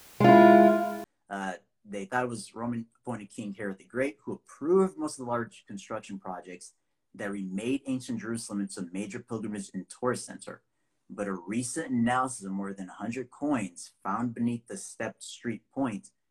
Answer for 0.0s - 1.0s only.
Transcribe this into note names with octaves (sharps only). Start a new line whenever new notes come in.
G#3 E4 F4